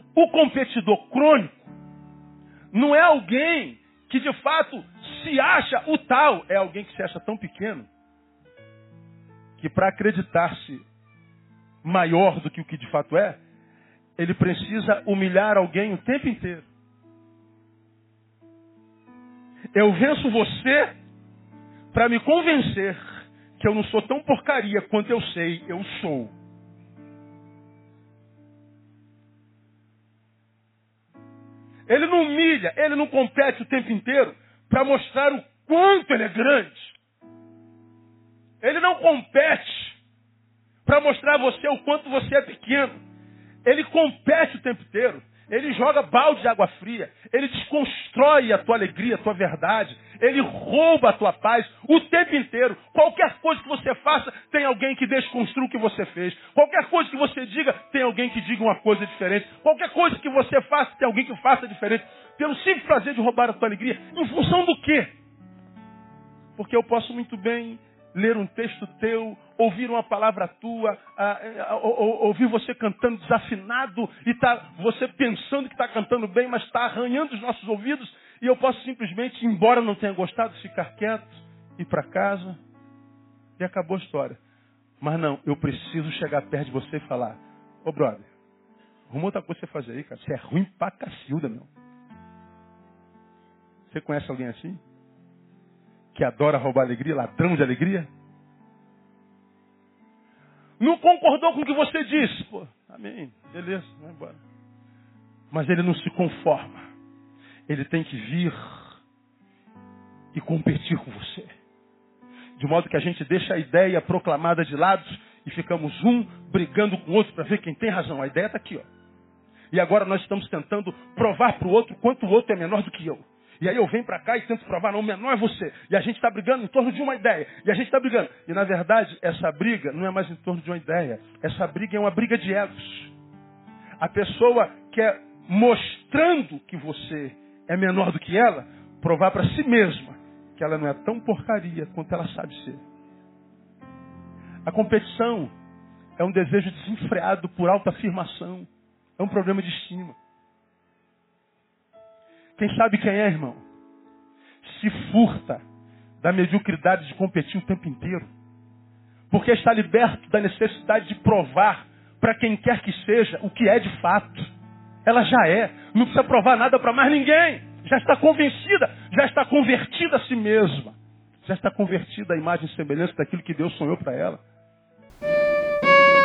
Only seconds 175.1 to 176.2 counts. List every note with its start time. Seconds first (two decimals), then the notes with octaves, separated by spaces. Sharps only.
175.24 D5
175.84 C#5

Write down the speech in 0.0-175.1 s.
O competidor crônico não é alguém que de fato se acha o tal, é alguém que se acha tão pequeno que para acreditar-se maior do que o que de fato é, ele precisa humilhar alguém o tempo inteiro. Eu venço você para me convencer que eu não sou tão porcaria quanto eu sei, eu sou. Ele não humilha, ele não compete o tempo inteiro para mostrar o quanto ele é grande. Ele não compete para mostrar a você o quanto você é pequeno. Ele compete o tempo inteiro. Ele joga balde de água fria. Ele desconstrói a tua alegria, a tua verdade. Ele rouba a tua paz o tempo inteiro. Qualquer coisa que você faça, tem alguém que desconstrua o que você fez. Qualquer coisa que você diga, tem alguém que diga uma coisa diferente. Qualquer coisa que você faça, tem alguém que faça diferente. Pelo simples prazer de roubar a tua alegria. Em função do quê? Porque eu posso muito bem ler um texto teu, ouvir uma palavra tua, ouvir você cantando desafinado e tá você pensando que está cantando bem, mas está arranhando os nossos ouvidos, e eu posso simplesmente, embora não tenha gostado, ficar quieto, ir para casa e acabou a história. Mas não, eu preciso chegar perto de você e falar, ô brother, arruma outra coisa você fazer aí, cara. Você é ruim pra cacilda, meu. Você conhece alguém assim? Que adora roubar alegria, ladrão de alegria? Não concordou com o que você disse. Pô, amém, beleza, vai embora. Mas ele não se conforma. Ele tem que vir e competir com você. De modo que a gente deixa a ideia proclamada de lado e ficamos um brigando com o outro para ver quem tem razão. A ideia está aqui, ó. E agora nós estamos tentando provar para o outro quanto o outro é menor do que eu. E aí eu venho para cá e tento provar, não, o menor é você. E a gente está brigando em torno de uma ideia. E a gente está brigando. E na verdade, essa briga não é mais em torno de uma ideia. Essa briga é uma briga de egos. A pessoa quer, mostrando que você é menor do que ela, provar para si mesma que ela não é tão porcaria quanto ela sabe ser. A competição é um desejo desenfreado por alta afirmação. É um problema de estima. Quem sabe quem é, irmão? Se furta da mediocridade de competir o tempo inteiro. Porque está liberto da necessidade de provar para quem quer que seja o que é de fato. Ela já é. Não precisa provar nada para mais ninguém. Já está convencida, já está convertida a si mesma. Já está convertida à imagem e semelhança daquilo que Deus sonhou para ela.